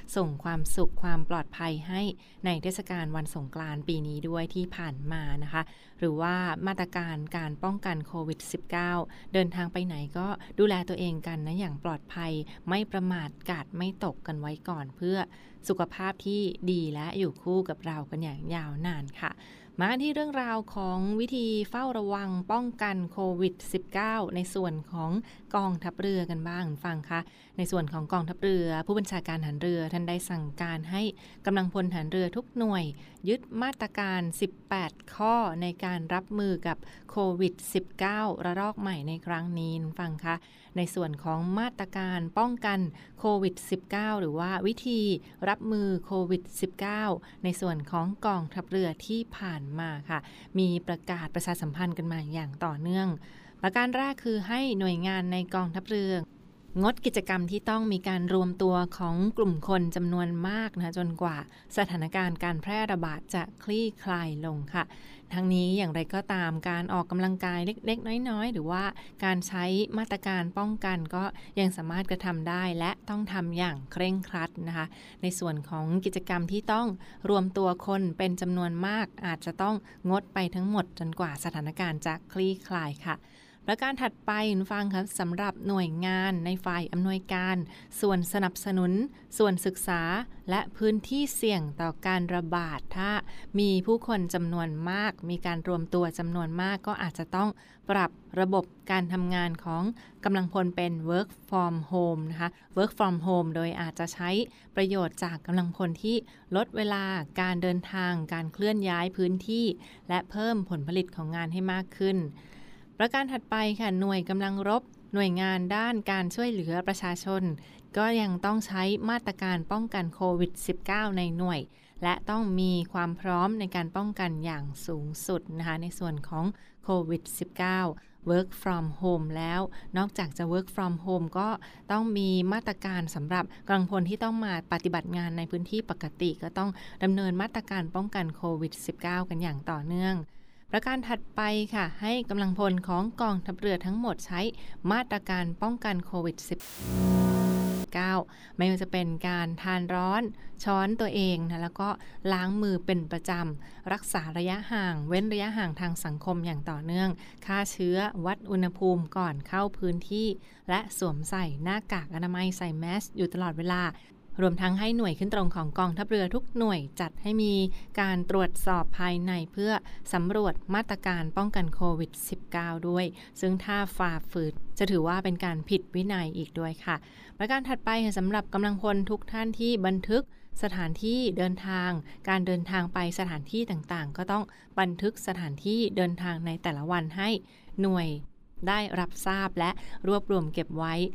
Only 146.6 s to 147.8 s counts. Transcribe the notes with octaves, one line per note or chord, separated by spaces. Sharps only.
B1 F#2